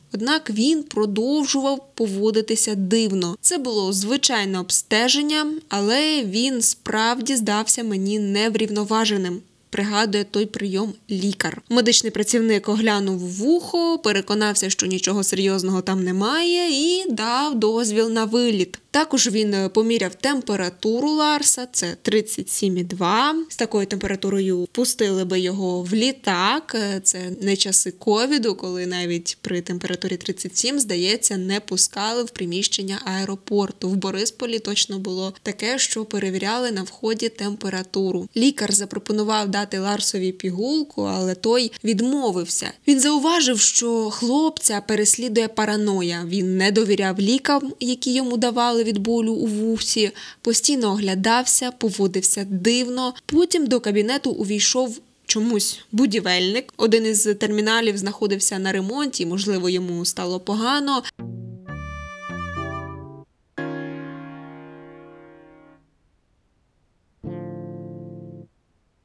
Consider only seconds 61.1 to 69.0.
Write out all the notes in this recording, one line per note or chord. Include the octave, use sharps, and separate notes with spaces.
A#2 F#3
D2 D5
F2
C#3 E4 G4
D#3 C#4 F4 G#6
A2 D3 F3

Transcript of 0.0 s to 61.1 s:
Однак він продовжував поводитися дивно. Це було звичайне обстеження, але він справді здався мені неврівноваженим. Пригадує той прийом лікар. Медичний працівник оглянув вухо, переконався, що нічого серйозного там немає, і дав дозвіл на виліт. Також він е, поміряв температуру Ларса, це 37,2. З такою температурою пустили би його в літак. Е, це не часи ковіду, коли навіть при температурі 37, здається, не пускали в приміщення аеропорту. В Борисполі точно було таке, що перевіряли на вході температуру. Лікар запропонував дати Ларсові пігулку, але той відмовився. Він зауважив, що хлопця переслідує параноя. Він не довіряв лікам, які йому давали від болю у вусі, постійно оглядався, поводився дивно. Потім до кабінету увійшов чомусь будівельник. Один із терміналів знаходився на ремонті, можливо, йому стало погано.